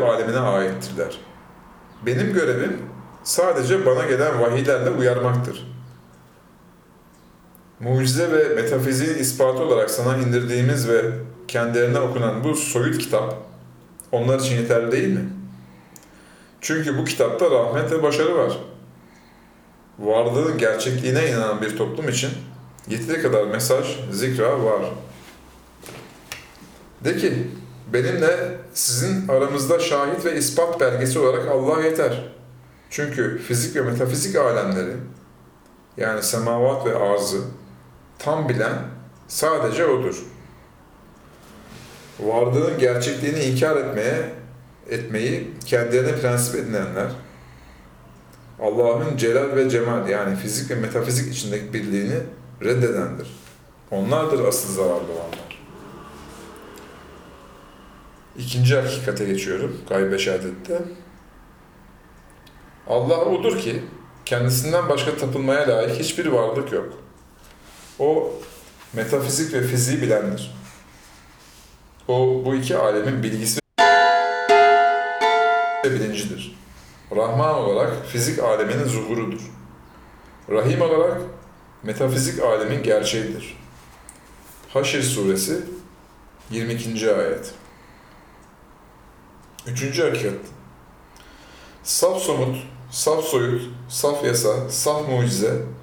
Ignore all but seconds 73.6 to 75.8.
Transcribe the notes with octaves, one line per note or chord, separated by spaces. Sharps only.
G#4 B4 F5 A5
G#4 B4 F5 A5
A4 F5 B5